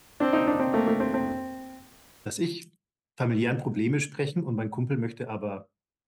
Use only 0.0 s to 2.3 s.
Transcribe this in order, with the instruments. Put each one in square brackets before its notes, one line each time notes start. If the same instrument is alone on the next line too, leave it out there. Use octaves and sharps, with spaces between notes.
[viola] C4 [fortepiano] D4
[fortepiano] D#4
D4
C4
[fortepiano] A3 [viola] A#3
[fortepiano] A3
C4
C4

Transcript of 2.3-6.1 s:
was weiß ich, familiären Probleme sprechen und mein Kumpel möchte aber